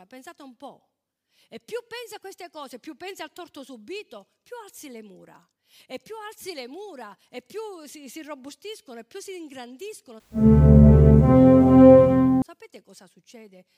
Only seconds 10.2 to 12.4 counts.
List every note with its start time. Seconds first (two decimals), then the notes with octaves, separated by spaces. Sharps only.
10.36 D2 C3 A3
10.81 A3
11.25 F2 C3 C4
11.71 C4